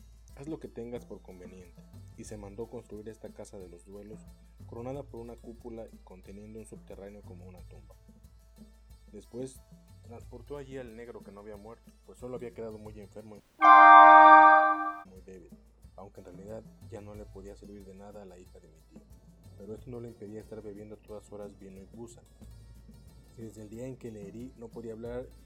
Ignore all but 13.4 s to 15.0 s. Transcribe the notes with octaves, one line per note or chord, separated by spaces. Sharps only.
D#4 F5 G5 C6 D6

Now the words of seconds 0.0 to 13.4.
haz lo que tengas por conveniente. Y se mandó construir esta casa de los duelos, coronada por una cúpula y conteniendo un subterráneo como una tumba. Después transportó allí al negro que no había muerto, pues solo había quedado muy enfermo y